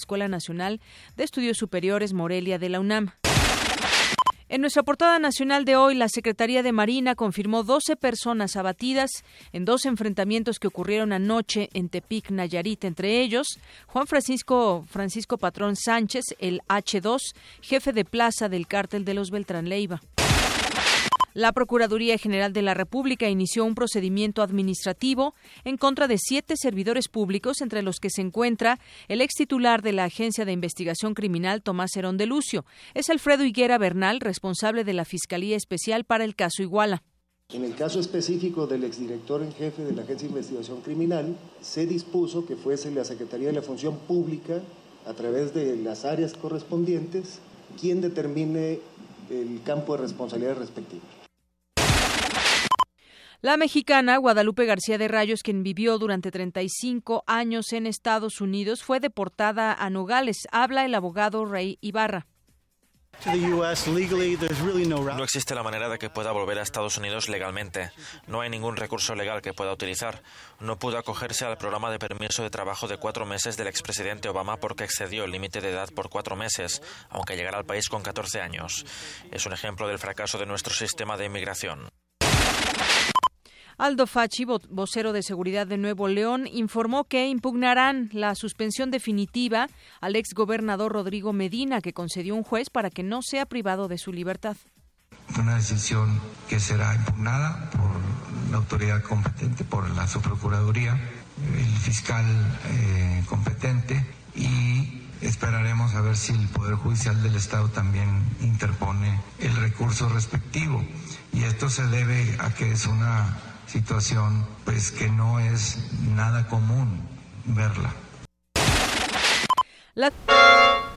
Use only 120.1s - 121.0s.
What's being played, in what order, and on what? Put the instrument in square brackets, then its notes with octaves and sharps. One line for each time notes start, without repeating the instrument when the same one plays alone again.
[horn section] A#3 C4 A4 C#5 F5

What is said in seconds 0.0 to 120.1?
Escuela Nacional de Estudios Superiores Morelia de la UNAM. En nuestra portada nacional de hoy, la Secretaría de Marina confirmó 12 personas abatidas en dos enfrentamientos que ocurrieron anoche en Tepic, Nayarit, entre ellos Juan Francisco Francisco Patrón Sánchez, el H2, jefe de plaza del cártel de los Beltrán Leiva. La Procuraduría General de la República inició un procedimiento administrativo en contra de siete servidores públicos, entre los que se encuentra el ex titular de la Agencia de Investigación Criminal, Tomás Herón de Lucio. Es Alfredo Higuera Bernal, responsable de la Fiscalía Especial para el caso Iguala. En el caso específico del exdirector en jefe de la Agencia de Investigación Criminal, se dispuso que fuese la Secretaría de la Función Pública, a través de las áreas correspondientes, quien determine el campo de responsabilidad respectivo. La mexicana Guadalupe García de Rayos, quien vivió durante 35 años en Estados Unidos, fue deportada a Nogales. Habla el abogado Rey Ibarra. No existe la manera de que pueda volver a Estados Unidos legalmente. No hay ningún recurso legal que pueda utilizar. No pudo acogerse al programa de permiso de trabajo de cuatro meses del expresidente Obama porque excedió el límite de edad por cuatro meses, aunque llegara al país con 14 años. Es un ejemplo del fracaso de nuestro sistema de inmigración. Aldo Fachi, vocero de seguridad de Nuevo León, informó que impugnarán la suspensión definitiva al exgobernador Rodrigo Medina, que concedió un juez para que no sea privado de su libertad. Una decisión que será impugnada por la autoridad competente, por la subprocuraduría, el fiscal eh, competente y esperaremos a ver si el Poder Judicial del Estado también interpone el recurso respectivo. Y esto se debe a que es una situación pues que no es nada común verla. La